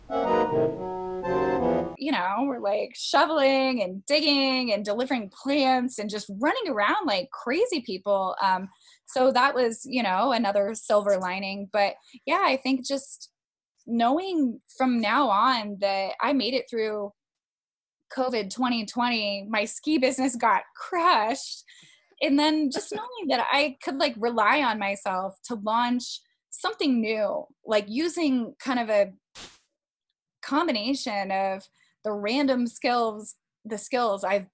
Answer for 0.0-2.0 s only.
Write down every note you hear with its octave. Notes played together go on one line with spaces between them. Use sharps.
A#3 C4 C#4 E5 F#5
G#2 F#3 A#3 B4 D#5 A#5
A2 C3 D#3
F#3
D#2 C#3 F#3 C5 A5
E2 E3 F3 B3